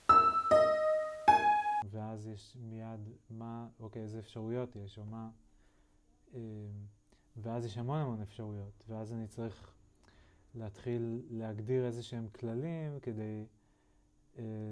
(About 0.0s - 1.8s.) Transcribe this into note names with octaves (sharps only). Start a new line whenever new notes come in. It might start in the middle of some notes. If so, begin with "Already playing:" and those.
E6
D#5
G#5